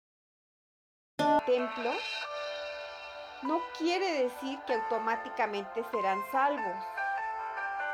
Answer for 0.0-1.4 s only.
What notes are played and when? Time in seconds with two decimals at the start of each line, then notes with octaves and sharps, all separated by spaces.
1.19 D4 D#5